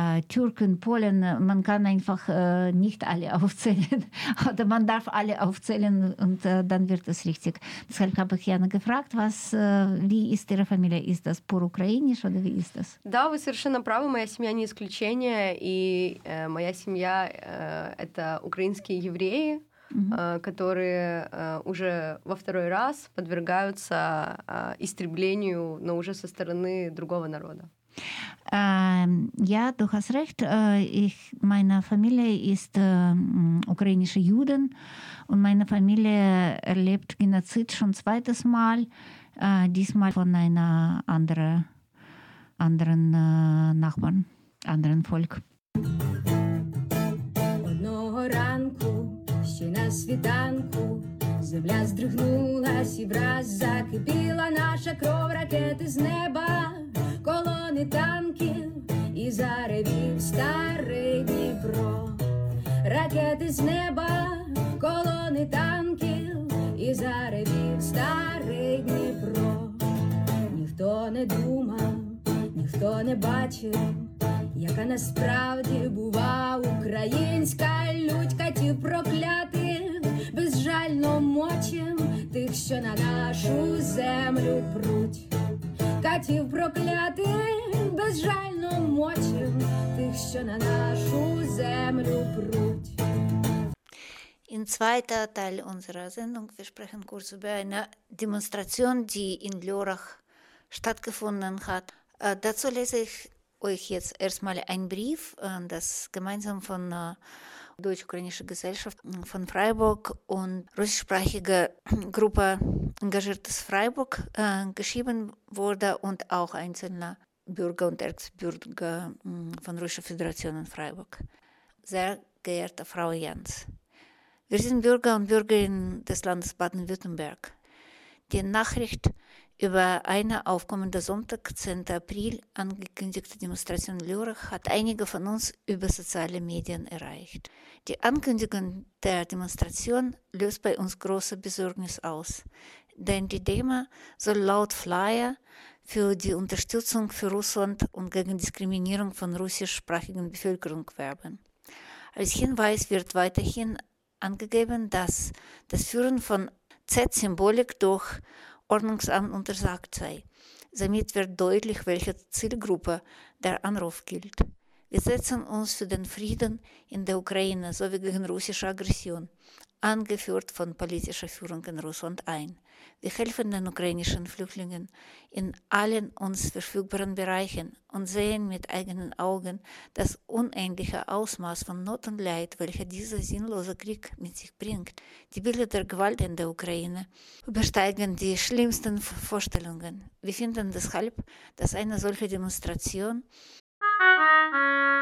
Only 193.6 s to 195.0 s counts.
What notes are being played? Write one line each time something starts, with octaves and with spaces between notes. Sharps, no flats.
G#4
F#4
D#4
C#4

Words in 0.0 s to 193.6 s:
Türken, Polen, man kann einfach äh, nicht alle aufzählen oder man darf alle aufzählen und äh, dann wird es richtig. Deshalb habe ich Jana gefragt, was, äh, wie ist Ihre Familie? Ist das pur ukrainisch oder wie ist das? Да, вы совершенно правы, моя семья не исключение, и э, моя семья э, это украинские евреи, mm-hmm. которые э, уже во второй раз подвергаются э, истреблению, но уже со стороны другого народа. Ähm, ja, du hast recht. Äh, ich, meine Familie ist äh, ukrainische Juden und meine Familie erlebt Genozid schon zweites Mal, äh, diesmal von einer andere, anderen äh, Nachbarn, anderen Volk. Одного ранку, ще на світанку, земля здригнулась і враз закипіла наша кров ракети з неба. колони танків і заревів старий Дніпро, ракети з неба, колони танків і заревів старий Дніпро, ніхто не думав, ніхто не бачив, яка насправді бува українська лють катів проклятих, безжально мочим тих, що на нашу землю пруть катів проклятих, безжально мочим тих, що на нашу землю пруть. In zweiter Teil unserer Sendung, wir sprechen kurz über eine Demonstration, die in Lörrach stattgefunden hat. Äh, dazu lese ich euch jetzt erstmal einen Brief, äh, das gemeinsam von äh, Deutsch-Ukrainische Gesellschaft von Freiburg und russischsprachige Gruppe Engagiertes Freiburg äh, geschrieben wurde und auch einzelne Bürger und Erzbürger von Russischer Föderation in Freiburg. Sehr geehrte Frau Jans, wir sind Bürger und Bürgerinnen des Landes Baden-Württemberg. Die Nachricht über eine auf kommenden Sonntag, 10. April, angekündigte Demonstration in Lörrach hat einige von uns über soziale Medien erreicht. Die Ankündigung der Demonstration löst bei uns große Besorgnis aus, denn die Demo soll laut Flyer für die Unterstützung für Russland und gegen Diskriminierung von russischsprachigen Bevölkerung werben. Als Hinweis wird weiterhin angegeben, dass das Führen von Z-Symbolik durch Ordnungsamt untersagt sei. Damit wird deutlich, welche Zielgruppe der Anruf gilt. Wir setzen uns für den Frieden in der Ukraine sowie gegen russische Aggression angeführt von politischer Führung in Russland ein. Wir helfen den ukrainischen Flüchtlingen in allen uns verfügbaren Bereichen und sehen mit eigenen Augen das unendliche Ausmaß von Not und Leid, welches dieser sinnlose Krieg mit sich bringt. Die Bilder der Gewalt in der Ukraine übersteigen die schlimmsten Vorstellungen. Wir finden deshalb, dass eine solche Demonstration